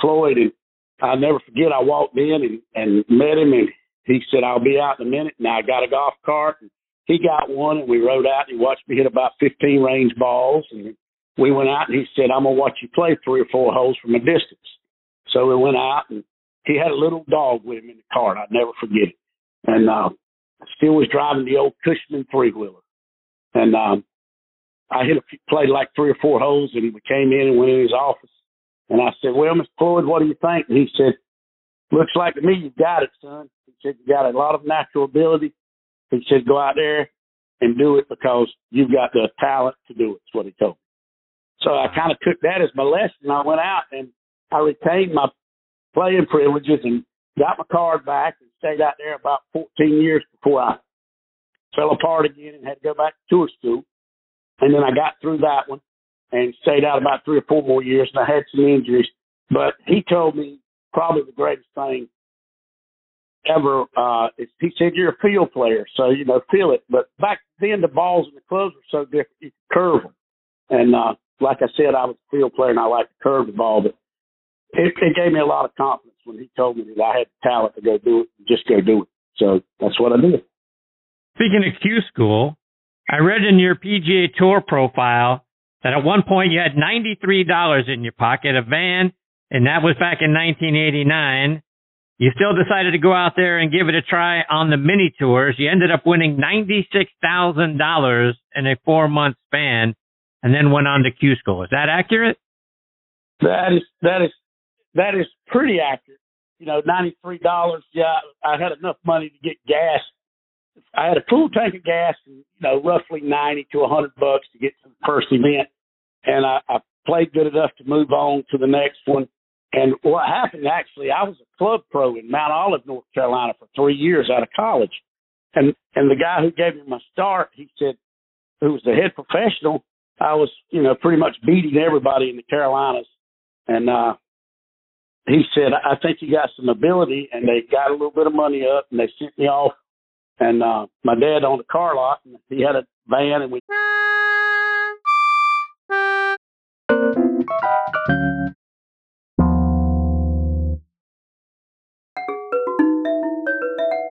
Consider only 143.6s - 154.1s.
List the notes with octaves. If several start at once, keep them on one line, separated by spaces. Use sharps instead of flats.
G#4
D6
G4
A#3 C4 A#4 C5 D5 F#6
B3 C4 E4 F4
E5 C#6
D#5 F#5 G5 B5 F6
D#5 D6 F6 F#6
D2 D3 F#3 C#4 F5 G6
D#2 F3 B3
F#5
G#4
B4
F#4
D#4
E5
E4
C#5
B4
E5
F#5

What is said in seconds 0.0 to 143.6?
Floyd, and I'll never forget. I walked in and, and met him, and he said, "I'll be out in a minute." And I got a golf cart, and he got one, and we rode out. And he watched me hit about 15 range balls, and we went out, and he said, "I'm gonna watch you play three or four holes from a distance." So we went out, and he had a little dog with him in the cart. I'd never forget it. And uh, still was driving the old Cushman three wheeler, and um, I hit a, played like three or four holes, and we came in and went in his office and I said, Well, Mr. Floyd, what do you think? And he said, Looks like to me you've got it, son. He said, You got a lot of natural ability. He said, Go out there and do it because you've got the talent to do it. That's what he told me. So I kind of took that as my lesson. I went out and I retained my playing privileges and got my card back and stayed out there about 14 years before I fell apart again and had to go back to tour school. And then I got through that one and stayed out about three or four more years, and I had some injuries. But he told me probably the greatest thing ever. Uh, he said you're a field player, so you know feel it. But back then the balls and the clubs were so different. You could curve them, and uh, like I said, I was a field player and I like to curve the ball. But it, it gave me a lot of confidence when he told me that I had the talent to go do it, just go do it. So that's what I did. Speaking of Q school, I read in your PGA Tour profile that at one point you had $93 in your pocket, a van, and that was back in 1989. You still decided to go out there and give it a try on the mini tours. You ended up winning $96,000 in a four month span and then went on to Q school. Is that accurate? That is, that is, that is pretty accurate. You know, $93. Yeah, I had enough money to get gas. I had a full tank of gas and, you know, roughly 90 to a 100 bucks to get to the first event and I, I played good enough to move on to the next one. And what happened actually, I was a club pro in Mount Olive, North Carolina for three years out of college. And, and the guy who gave me my start, he said, who was the head professional, I was, you know, pretty much beating everybody in the Carolinas. And, uh, he said, I think you got some ability and they got a little bit of money up and they sent me off. And, uh, my dad owned a car lot and he had a van and we